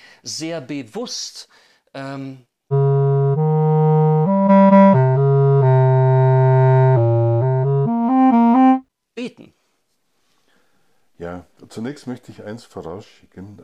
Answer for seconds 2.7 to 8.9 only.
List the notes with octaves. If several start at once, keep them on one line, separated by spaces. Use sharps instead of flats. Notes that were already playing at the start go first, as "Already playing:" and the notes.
Already playing: C#3
D#3
G3
G3
G3
C3
C#3
C3
A#2
C3
C#3
A#3
C4
A#3
C4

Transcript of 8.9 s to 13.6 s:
beten? Ja, zunächst möchte ich eins vorausschicken.